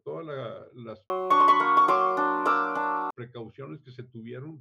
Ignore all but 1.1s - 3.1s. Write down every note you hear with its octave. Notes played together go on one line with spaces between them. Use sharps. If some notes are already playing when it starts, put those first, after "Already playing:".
Already playing: F#3 C6
D4 C#6
C6
B5 C#6
A#3
C#6
F#3 C6 D6
D4
A#3 D6 E6
D4